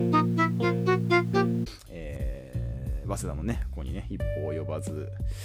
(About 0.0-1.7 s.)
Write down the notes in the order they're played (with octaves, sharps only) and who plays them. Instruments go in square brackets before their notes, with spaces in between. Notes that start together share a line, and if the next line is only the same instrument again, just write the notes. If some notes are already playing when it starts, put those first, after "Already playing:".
Already playing: [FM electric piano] A#2 F3 A#3
[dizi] D#4
E4
[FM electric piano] A#2 F3 A#3 [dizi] F4
[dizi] F#4
F4
[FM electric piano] A#2 F3 A#3 [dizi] G4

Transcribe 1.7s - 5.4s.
えー早稲田のねここにね一歩及ばず、